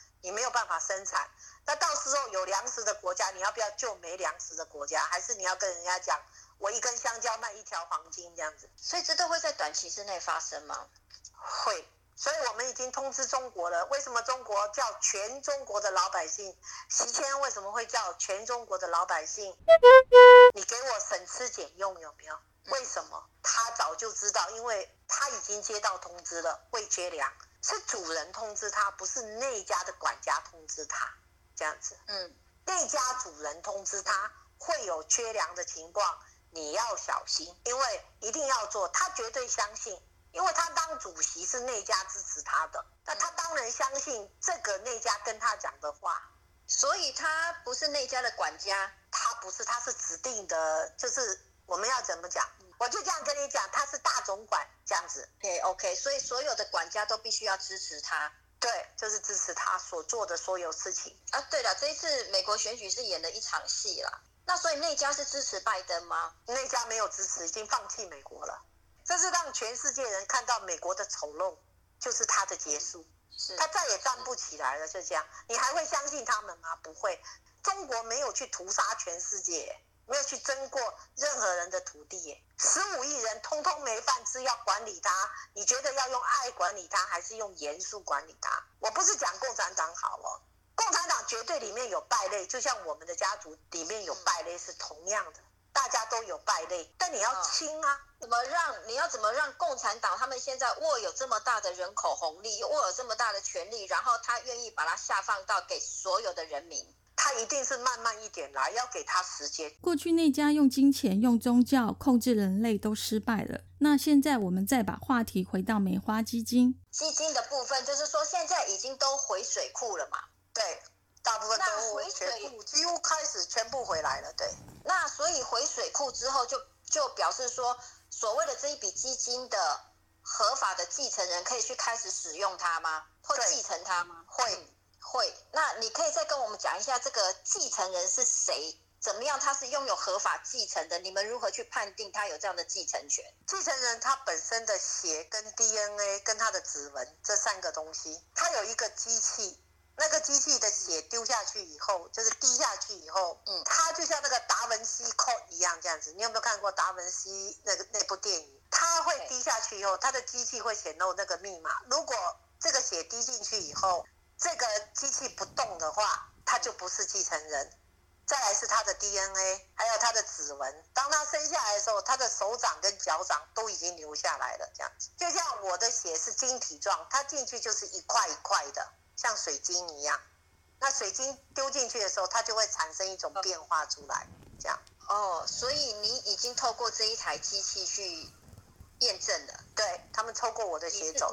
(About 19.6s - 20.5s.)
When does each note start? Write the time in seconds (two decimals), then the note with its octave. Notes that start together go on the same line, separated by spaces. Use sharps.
19.68 E5
19.83 B4
19.91 C5
20.12 B4